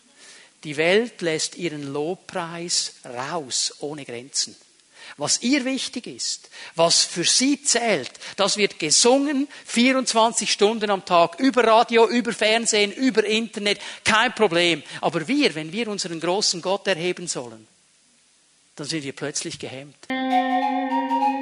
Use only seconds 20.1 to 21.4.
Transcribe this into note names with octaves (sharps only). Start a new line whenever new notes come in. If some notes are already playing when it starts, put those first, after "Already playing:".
Already playing: C4
F#5
F#5
G#5
A#5
A#5
G#5